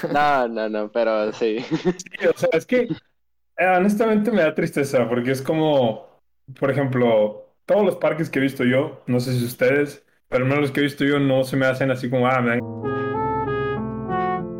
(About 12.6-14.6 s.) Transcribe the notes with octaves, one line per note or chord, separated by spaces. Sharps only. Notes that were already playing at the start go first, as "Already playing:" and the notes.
Already playing: A2 A#3
C3 G#4
C#2 A4
C3 G#4
A3
F3 F#4
F3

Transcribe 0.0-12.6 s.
No, no, no, pero sí. Sí, o sea, es que eh, honestamente me da tristeza porque es como, por ejemplo, todos los parques que he visto yo, no sé si ustedes pero al menos los que he visto yo no se me hacen así como, ah, me dan